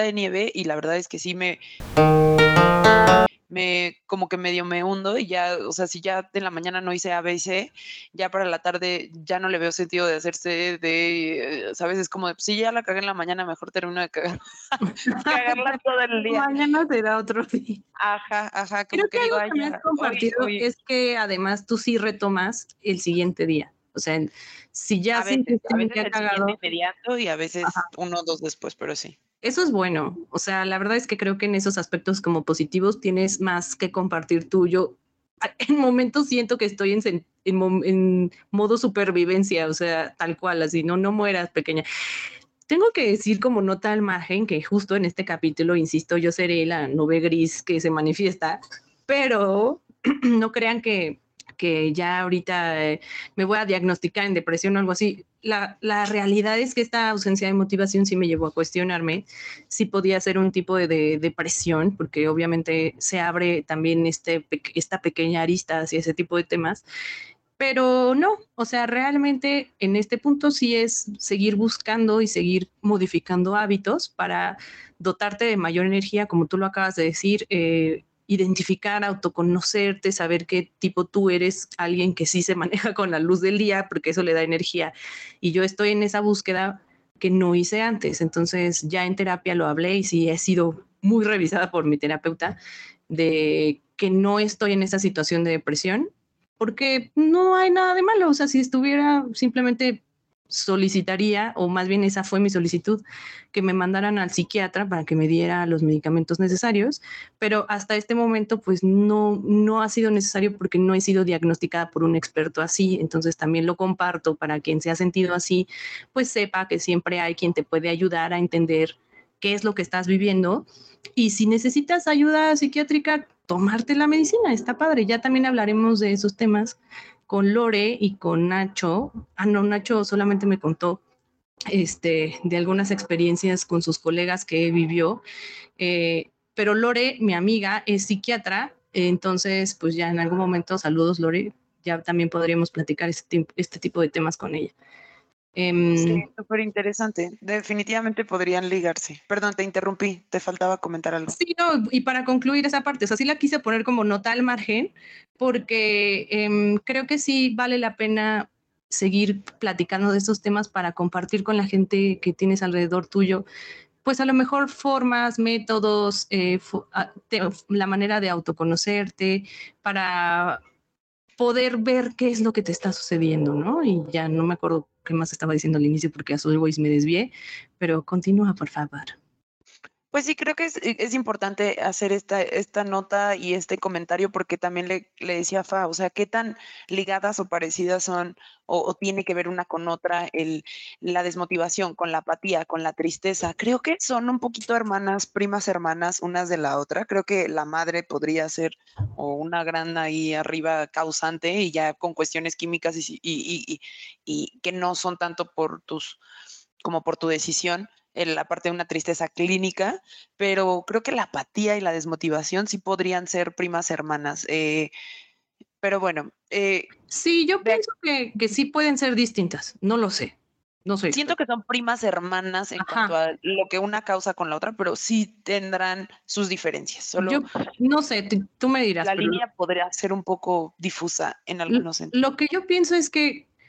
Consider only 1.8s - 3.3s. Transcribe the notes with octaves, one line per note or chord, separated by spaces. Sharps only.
D#3
A#4
F3
A3
F#3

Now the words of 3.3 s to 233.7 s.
me como que medio me hundo y ya, o sea, si ya en la mañana no hice A, B y C, ya para la tarde ya no le veo sentido de hacerse de, ¿sabes? Es como de, si ya la cagué en la mañana, mejor termino de cagar, cagarla todo el día. Mañana será otro día. Ajá, ajá. Creo que, algo que me has compartido es que además tú sí retomas el siguiente día. O sea, si ya a veces, a veces cagado, inmediato y a veces uno o dos después, pero sí. Eso es bueno. O sea, la verdad es que creo que en esos aspectos como positivos tienes más que compartir tuyo. En momentos siento que estoy en, en, modo supervivencia, o sea, tal cual, así, no, no mueras pequeña. Tengo que decir como nota al margen que justo en este capítulo, insisto, yo seré la nube gris que se manifiesta, pero no crean que que ya ahorita eh, me voy a diagnosticar en depresión o algo así. La, la, realidad es que esta ausencia de motivación sí me llevó a cuestionarme si podía ser un tipo de, depresión, porque obviamente se abre también este, esta pequeña arista hacia ese tipo de temas. Pero no, o sea, realmente en este punto sí es seguir buscando y seguir modificando hábitos para dotarte de mayor energía, como tú lo acabas de decir, eh, identificar, autoconocerte, saber qué tipo tú eres, alguien que sí se maneja con la luz del día, porque eso le da energía. Y yo estoy en esa búsqueda que no hice antes. Entonces ya en terapia lo hablé y sí he sido muy revisada por mi terapeuta de que no estoy en esa situación de depresión, porque no hay nada de malo. O sea, si estuviera simplemente solicitaría, o más bien esa fue mi solicitud, que me mandaran al psiquiatra para que me diera los medicamentos necesarios, pero hasta este momento pues no, no ha sido necesario porque no he sido diagnosticada por un experto así, entonces también lo comparto para quien se ha sentido así, pues sepa que siempre hay quien te puede ayudar a entender qué es lo que estás viviendo. Y si necesitas ayuda psiquiátrica, tomarte la medicina, está padre, ya también hablaremos de esos temas con Lore y con Nacho. Ah, no, Nacho solamente me contó este, de algunas experiencias con sus colegas que vivió. Eh, pero Lore, mi amiga, es psiquiatra, entonces pues ya en algún momento, saludos Lore, ya también podríamos platicar este, este tipo de temas con ella. Em, sí, súper interesante. Definitivamente podrían ligarse. Perdón, te interrumpí, te faltaba comentar algo. Sí, no, y para concluir esa parte, o sea, sí la quise poner como nota al margen, porque em, creo que sí vale la pena seguir platicando de estos temas para compartir con la gente que tienes alrededor tuyo, pues a lo mejor formas, métodos, eh, la manera de autoconocerte, para poder ver qué es lo que te está sucediendo, ¿no? Y ya no me acuerdo qué más estaba diciendo al inicio porque a su me desvié, pero continúa, por favor. Pues sí, creo que es, es, importante hacer esta, esta nota y este comentario porque también le, le decía Fa, o sea, qué tan ligadas o parecidas son o, tiene que ver una con otra el, la desmotivación, con la apatía, con la tristeza. Creo que son un poquito hermanas, primas hermanas, unas de la otra. Creo que la madre podría ser o una gran ahí arriba causante y ya con cuestiones químicas y, y, y, y que no son tanto por tus como por tu decisión la parte de una tristeza clínica, pero creo que la apatía y la desmotivación sí podrían ser primas hermanas. Eh, pero bueno. Eh, sí, yo pienso que, que, sí pueden ser distintas, no lo sé. No sé. Siento que son primas hermanas en cuanto a lo que una causa con la otra, pero sí tendrán sus diferencias. Solo Yo no sé, tú me dirás. La línea podría ser un poco difusa en algunos sentidos. Lo que yo pienso es que